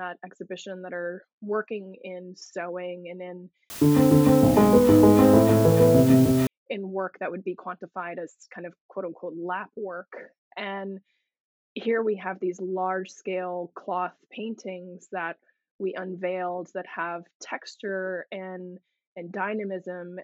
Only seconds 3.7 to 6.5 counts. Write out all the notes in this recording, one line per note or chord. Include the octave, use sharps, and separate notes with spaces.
D3
C4
D3
C4
B1
G#3
B3
G#2
G#3
C4
A2
A2
E3
B3
C3
C3
C3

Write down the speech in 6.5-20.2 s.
in work that would be quantified as kind of quote unquote lap work and here we have these large scale cloth paintings that we unveiled that have texture and and dynamism